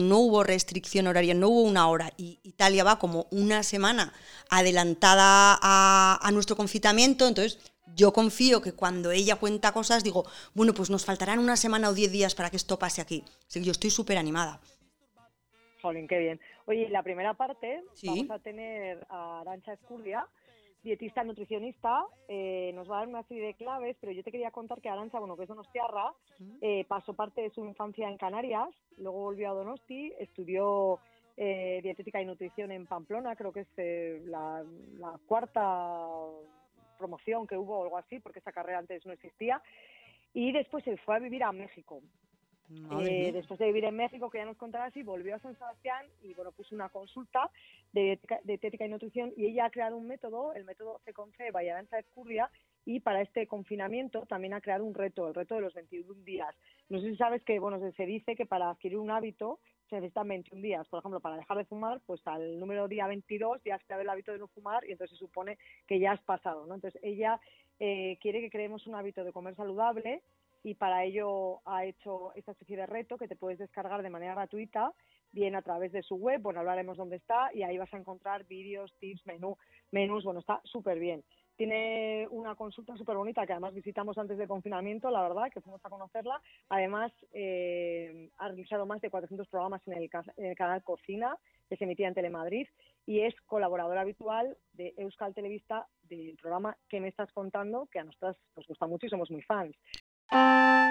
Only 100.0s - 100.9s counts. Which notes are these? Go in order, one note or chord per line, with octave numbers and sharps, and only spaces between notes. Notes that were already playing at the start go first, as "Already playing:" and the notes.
C4 A5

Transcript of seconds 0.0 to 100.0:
No hubo restricción horaria, no hubo una hora. Y Italia va como una semana adelantada a, a nuestro confitamiento, entonces yo confío que cuando ella cuenta cosas digo, bueno, pues nos faltarán una semana o diez días para que esto pase aquí. Así que yo estoy súper animada. Jolín, qué bien. Oye, la primera parte vamos a tener a Arancha Escurdia, dietista nutricionista, eh, nos va a dar una serie de claves, pero yo te quería contar que Arancha, bueno, que es donostiarra, eh, pasó parte de su infancia en Canarias, luego volvió a Donosti, estudió eh, dietética y nutrición en Pamplona, creo que es la, la, cuarta promoción que hubo o algo así, porque esa carrera antes no existía, y después se fue a vivir a México. Eh, después de vivir en México, que ya nos contará así, volvió a San Sebastián y bueno, puso una consulta de, dietética y nutrición y ella ha creado un método, el método C11 Valladanza de Escurria, y para este confinamiento también ha creado un reto, el reto de los 21 días. No sé si sabes que, bueno, se dice que para adquirir un hábito se necesitan 21 días. Por ejemplo, para dejar de fumar, pues al número día 22 ya has creado el hábito de no fumar y entonces se supone que ya has pasado, ¿no? Entonces ella eh, quiere que creemos un hábito de comer saludable, y para ello ha hecho esta especie de reto que te puedes descargar de manera gratuita, bien a través de su web, bueno, hablaremos dónde está y ahí vas a encontrar vídeos, tips, menú, menús, bueno, está súper bien. Tiene una consulta súper bonita que además visitamos antes del confinamiento, la verdad, que fuimos a conocerla. Además, eh, ha realizado más de 400 programas en el, en el canal Cocina, que se emitía en Telemadrid, y es colaboradora habitual de Euskal Televista del programa que me estás contando, que a nosotras nos gusta mucho y somos muy fans.